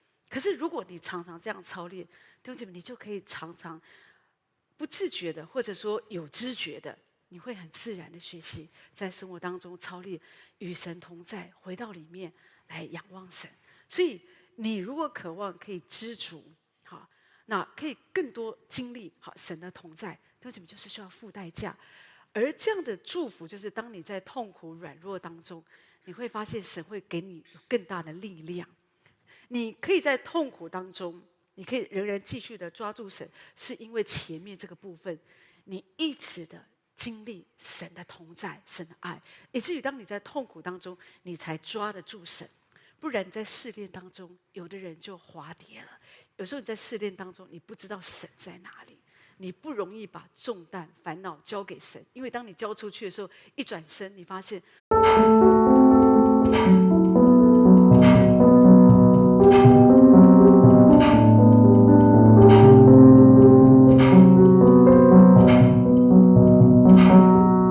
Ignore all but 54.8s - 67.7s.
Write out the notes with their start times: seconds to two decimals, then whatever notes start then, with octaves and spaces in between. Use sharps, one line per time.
54.91 A4
55.17 A3
55.41 F#4
55.67 C4
55.91 A4
56.16 A3
56.41 A4
56.65 F#3
56.91 E4
57.15 B3
57.41 A4
57.65 F#3
57.91 B2
58.15 B2
58.40 B3
58.64 F#3
58.89 B2
59.15 B2
59.40 G4
59.65 B2
59.90 C4
60.13 F#3
60.39 G4
60.63 B2
60.88 D4
61.13 A2
61.39 B3
61.63 G3
61.88 D4
62.13 A2
62.37 G4
62.62 C3
62.87 C4
63.12 G3
63.37 G4
63.62 C3
63.87 C5
64.12 F#3
64.37 F#4
64.61 B3
64.87 C5
65.11 F#3
65.36 B2
65.61 B2
65.85 B3
66.11 F#3
66.36 B2
66.60 B2
66.85 F#3
67.10 F#3
67.35 F#4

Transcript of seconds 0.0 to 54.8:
可是如果你常常这样操练，弟兄姐妹，你就可以常常不自觉的，或者说有知觉的，你会很自然的学习，在生活当中操练与神同在，回到里面。来仰望神，所以你如果渴望可以知足，好，那可以更多经历好神的同在，为什么就是需要付代价？而这样的祝福，就是当你在痛苦软弱当中，你会发现神会给你更大的力量。你可以在痛苦当中，你可以仍然继续的抓住神，是因为前面这个部分，你一直的。经历神的同在，神的爱，以至于当你在痛苦当中，你才抓得住神。不然在试炼当中，有的人就滑跌了。有时候你在试炼当中，你不知道神在哪里，你不容易把重担、烦恼交给神，因为当你交出去的时候，一转身，你发现